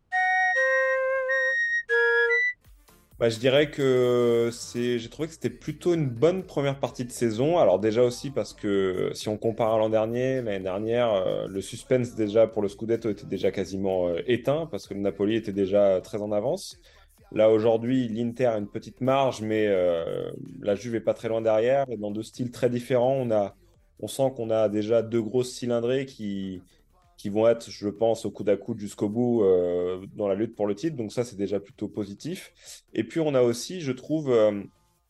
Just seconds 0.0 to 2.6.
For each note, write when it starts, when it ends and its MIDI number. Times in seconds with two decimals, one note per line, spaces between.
0.12 0.51 78
0.12 0.93 94
0.55 1.49 72
1.29 1.79 94
1.89 2.33 70
1.89 2.26 92
2.29 2.49 95